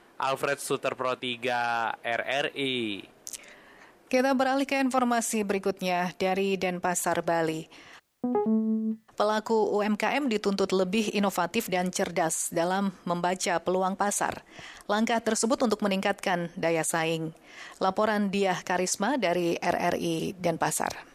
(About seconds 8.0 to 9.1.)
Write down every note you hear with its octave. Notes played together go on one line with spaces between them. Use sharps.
B3
G#4
A3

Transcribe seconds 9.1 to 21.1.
Pelaku UMKM dituntut lebih inovatif dan cerdas dalam membaca peluang pasar. Langkah tersebut untuk meningkatkan daya saing. Laporan Diah Karisma dari RRI Denpasar